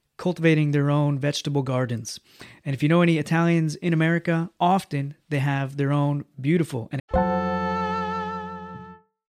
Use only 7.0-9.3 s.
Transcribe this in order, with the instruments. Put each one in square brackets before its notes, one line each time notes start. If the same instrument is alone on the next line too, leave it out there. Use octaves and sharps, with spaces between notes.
[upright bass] F2 F#3 [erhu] A4 [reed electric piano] C5 F#5 A5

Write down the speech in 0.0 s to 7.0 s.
cultivating their own vegetable gardens. And if you know any Italians in America, often they have their own beautiful and